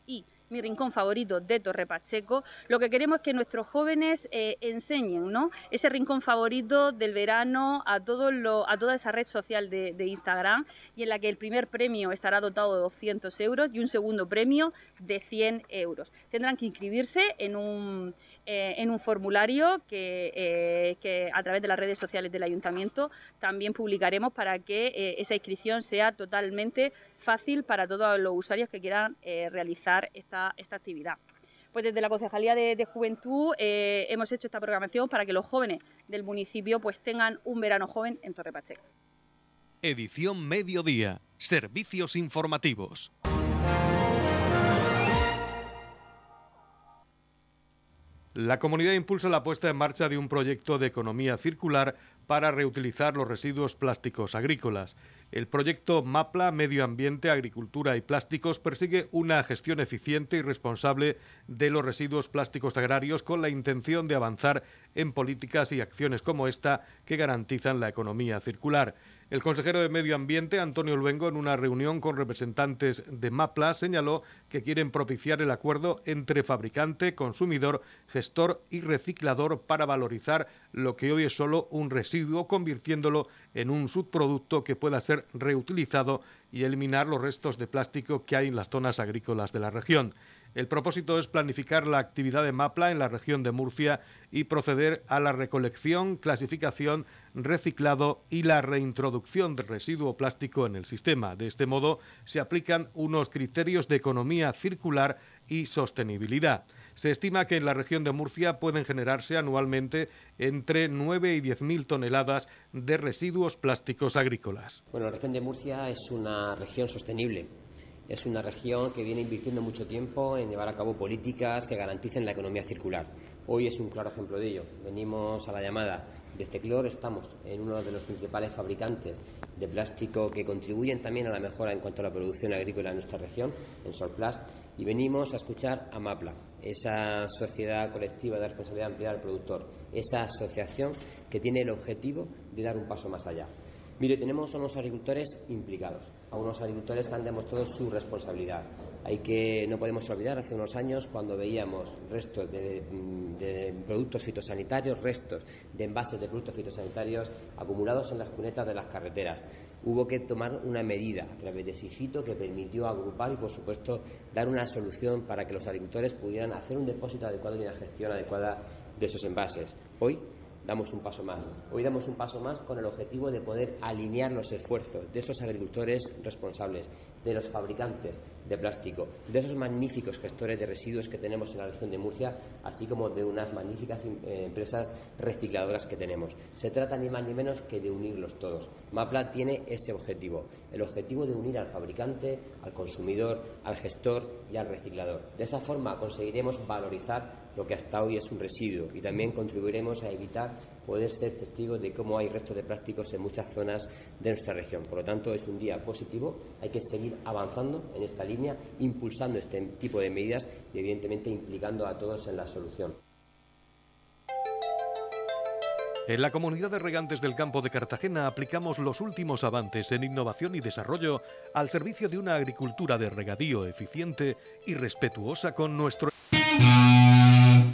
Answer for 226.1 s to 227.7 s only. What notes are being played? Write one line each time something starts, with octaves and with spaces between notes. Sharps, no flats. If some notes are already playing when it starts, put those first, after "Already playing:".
D#4
B2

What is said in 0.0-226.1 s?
y mi rincón favorito de Torre Pacheco, lo que queremos es que nuestros jóvenes eh, enseñen ¿no? ese rincón favorito del verano a, todo lo, a toda esa red social de, de, Instagram y en la que el primer premio estará dotado de 200 euros y un segundo premio de 100 euros. Tendrán que inscribirse en un eh, en un formulario eh, que, a través de las redes sociales del ayuntamiento también publicaremos para que eh, esa inscripción sea totalmente fácil para todos los usuarios que quieran realizar esta, esta actividad pues desde la Concejalía de, Juventud hemos hecho esta programación para que los jóvenes del municipio pues tengan un verano joven en Torre Pacheco. Edición Mediodía. Servicios informativos. La comunidad impulsa la puesta en marcha de un proyecto de economía circular para reutilizar los residuos plásticos agrícolas. El proyecto MAPLA Medio Ambiente, Agricultura y Plásticos persigue una gestión eficiente y responsable de los residuos plásticos agrarios con la intención de avanzar en políticas y acciones como esta que garantizan la economía circular. El consejero de Medio Ambiente, Antonio Luengo, en una reunión con representantes de MAPLA, señaló que quieren propiciar el acuerdo entre fabricante, consumidor, gestor y reciclador para valorizar lo que hoy es solo un residuo, convirtiéndolo en un subproducto que pueda ser reutilizado y eliminar los restos de plástico que hay en las zonas agrícolas de la región. El propósito es planificar la actividad de MAPLA en la región de Murcia y proceder a la recolección, clasificación, reciclado y la reintroducción del residuo plástico en el sistema. De este modo, se aplican unos criterios de economía circular y sostenibilidad. Se estima que en la región de Murcia pueden generarse anualmente entre 9 y 10 mil toneladas de residuos plásticos agrícolas. Bueno, la región de Murcia es una región sostenible es una región que viene invirtiendo mucho tiempo en llevar a cabo políticas que garanticen la economía circular. Hoy es un claro ejemplo de ello. Venimos a la llamada de Ceclor, estamos en uno de los principales fabricantes de plástico que contribuyen también a la mejora en cuanto a la producción agrícola en nuestra región, en Solplast, y venimos a escuchar a MAPLA, esa sociedad colectiva de responsabilidad ampliada del productor, esa asociación que tiene el objetivo de dar un paso más allá. Mire, tenemos a unos agricultores implicados, a unos agricultores que han demostrado su responsabilidad. Hay que, no podemos olvidar, hace unos años cuando veíamos restos de, productos fitosanitarios, restos de envases de productos fitosanitarios acumulados en las cunetas de las carreteras. Hubo que tomar una medida a través de SIFITO que permitió agrupar y, por supuesto, dar una solución para que los agricultores pudieran hacer un depósito adecuado y una gestión adecuada de esos envases. Hoy damos un paso más. Hoy damos un paso más con el objetivo de poder alinear los esfuerzos de esos agricultores responsables, de los fabricantes de plástico, de esos magníficos gestores de residuos que tenemos en la región de Murcia, así como de unas magníficas eh, empresas recicladoras que tenemos. Se trata ni más ni menos que de unirlos todos. MAPLA tiene ese objetivo, el objetivo de unir al fabricante, al consumidor, al gestor y al reciclador. De esa forma conseguiremos valorizar lo que hasta hoy es un residuo y también contribuiremos a evitar poder ser testigos de cómo hay restos de plásticos en muchas zonas de nuestra región. Por lo tanto, es un día positivo, hay que seguir avanzando en esta línea, impulsando este tipo de medidas y, evidentemente, implicando a todos en la solución. En la comunidad de regantes del campo de Cartagena aplicamos los últimos avances en innovación y desarrollo al servicio de una agricultura de regadío eficiente y respetuosa con nuestro